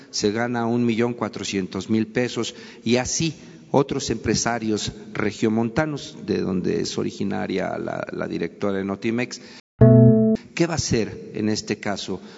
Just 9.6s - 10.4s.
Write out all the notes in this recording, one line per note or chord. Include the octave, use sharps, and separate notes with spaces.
B2 A3